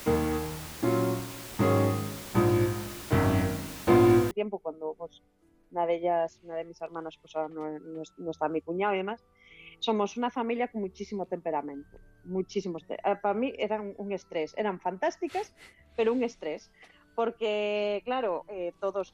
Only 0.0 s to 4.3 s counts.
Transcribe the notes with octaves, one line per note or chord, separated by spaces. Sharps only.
D#2 D#3 A#3
A#2 F#3 C#4 F4
G#2 D#3 F#3 C#4 G#4
A#1 G#2 F3
G#1 F#2 D#3
A#1 G#2 F3 B3 F4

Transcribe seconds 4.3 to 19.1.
tiempo cuando pues, una de ellas, una de mis hermanas, pues ahora no, está mi cuñado y demás. Somos una familia con muchísimo temperamento, muchísimos. Eh, para mí eran un estrés, eran fantásticas, pero un estrés, porque claro, todos